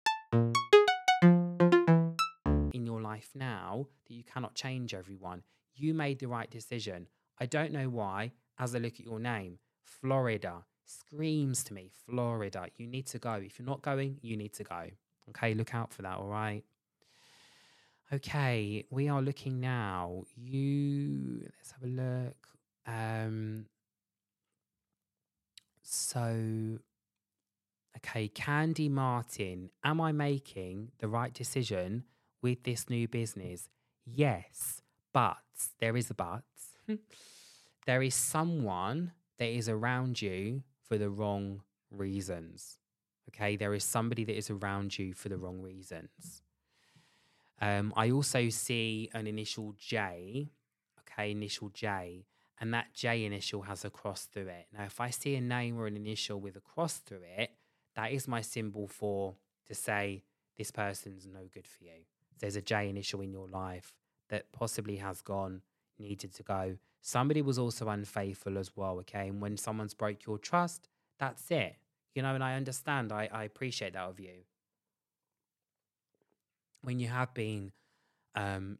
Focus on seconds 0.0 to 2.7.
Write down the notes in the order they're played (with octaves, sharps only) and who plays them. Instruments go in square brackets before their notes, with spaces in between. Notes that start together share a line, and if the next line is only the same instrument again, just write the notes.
[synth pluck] A5
A#2
C#6
G#4
F#5
F#5
F3
F3
F4
E3
E6
D2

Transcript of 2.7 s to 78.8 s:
in your life now that you cannot change everyone. You made the right decision. I don't know why, as I look at your name, Florida screams to me, Florida, you need to go. If you're not going, you need to go. Okay, look out for that, all right? Okay, we are looking now. You let's have a look. Um so okay, Candy Martin, am I making the right decision with this new business? Yes, but there is a but. there is someone that is around you for the wrong reasons. Okay, there is somebody that is around you for the wrong reasons. Um, I also see an initial J, okay, initial J, and that J initial has a cross through it. Now, if I see a name or an initial with a cross through it, that is my symbol for to say this person's no good for you. There's a J initial in your life that possibly has gone, needed to go. Somebody was also unfaithful as well, okay? And when someone's broke your trust, that's it. You know, and I understand, I, I appreciate that of you when you have been um,